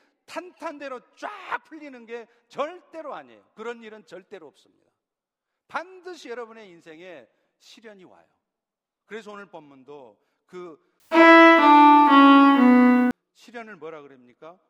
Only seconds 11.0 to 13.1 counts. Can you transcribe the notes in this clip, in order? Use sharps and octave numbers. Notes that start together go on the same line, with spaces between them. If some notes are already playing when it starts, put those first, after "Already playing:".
E4
D4
C#4
B3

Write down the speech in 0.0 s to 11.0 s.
탄탄대로 쫙 풀리는 게 절대로 아니에요. 그런 일은 절대로 없습니다. 반드시 여러분의 인생에 시련이 와요. 그래서 오늘 본문도 그